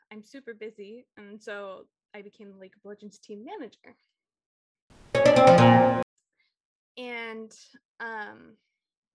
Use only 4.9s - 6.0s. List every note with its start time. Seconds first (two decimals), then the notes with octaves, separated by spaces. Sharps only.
5.15 C#4
5.25 D4
5.36 C4
5.47 F3
5.58 A#2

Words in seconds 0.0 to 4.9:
I'm super busy. And so I became the League of Legends team manager.